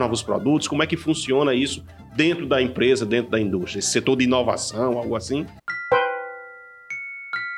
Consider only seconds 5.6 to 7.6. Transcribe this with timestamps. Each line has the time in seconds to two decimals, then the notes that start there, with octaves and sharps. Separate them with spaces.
5.68 F6 B6
5.92 B4 C5 G5
6.90 C#7
7.33 F6 B6